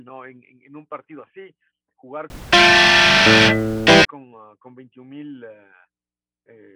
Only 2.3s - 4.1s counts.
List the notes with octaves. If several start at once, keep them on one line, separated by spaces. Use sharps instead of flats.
G3 A3 F4
A2
E3 G3 G#3 C5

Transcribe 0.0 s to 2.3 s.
¿no? En, un partido así, jugar